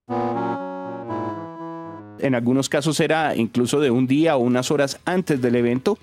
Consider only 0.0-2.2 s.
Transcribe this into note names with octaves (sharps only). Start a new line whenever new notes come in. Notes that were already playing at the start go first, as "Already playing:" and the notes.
A#2 B3
F#3 C#4
F#3
A#2
G#2 E4
E3
E3
G#2